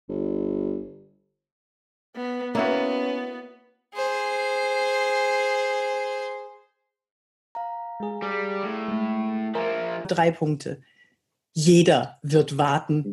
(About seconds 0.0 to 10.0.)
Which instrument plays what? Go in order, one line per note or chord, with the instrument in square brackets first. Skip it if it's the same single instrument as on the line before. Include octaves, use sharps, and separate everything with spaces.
[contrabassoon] G1
[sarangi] B3
[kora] A#3 E4 F#4 [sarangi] B3 [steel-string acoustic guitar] C#4
[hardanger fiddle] G#4 C5
[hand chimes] F5 A#5
[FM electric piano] G#3 G#4
[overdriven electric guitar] G3 [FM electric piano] G#4
[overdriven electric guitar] A2
[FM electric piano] G#3 A3
[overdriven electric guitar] F3 A#3 [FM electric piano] A#4 [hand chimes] E5 G#5